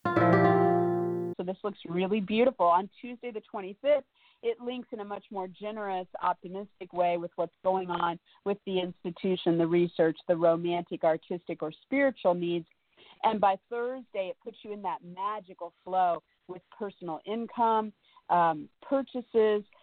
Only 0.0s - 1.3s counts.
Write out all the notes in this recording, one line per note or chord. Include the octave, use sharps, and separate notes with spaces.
F4
A#2 F3 E4
G4
F4